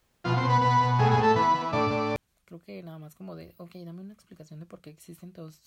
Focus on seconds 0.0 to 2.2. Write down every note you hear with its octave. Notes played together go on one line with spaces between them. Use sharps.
B2 F3 F4
C4 C5
B2
B3 B4
B2 B3 B4
B2
A2 G#3 G#4
G#3 G#4
A2
A3 A4
E3 B3 B4
E3
A2 D4 D5
A2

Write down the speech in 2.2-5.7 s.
Creo que nada más como de, ok, dame una explicación de por qué existen todos